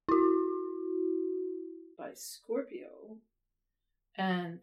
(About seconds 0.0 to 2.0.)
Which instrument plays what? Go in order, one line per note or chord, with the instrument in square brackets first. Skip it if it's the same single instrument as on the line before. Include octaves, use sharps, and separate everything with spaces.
[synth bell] E4 F#4